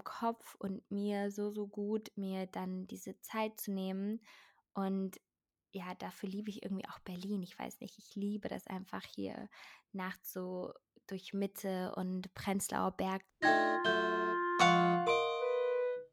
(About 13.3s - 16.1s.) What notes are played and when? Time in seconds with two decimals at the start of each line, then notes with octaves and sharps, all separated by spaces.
13.42 A3 D4 D#4 F4 G5 G#6 A#6
13.85 F#2 A3 G6 G7
14.59 F2 G#3 F5 F#5 C#6
15.07 A#4 D#5 C6 D6 D7
15.40 B4